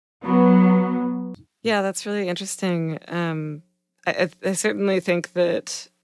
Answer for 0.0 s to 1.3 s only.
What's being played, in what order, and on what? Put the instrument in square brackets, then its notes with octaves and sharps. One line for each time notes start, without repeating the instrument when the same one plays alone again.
[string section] F#3 B3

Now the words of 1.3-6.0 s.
Yeah, that's really interesting. Um, I, I certainly think that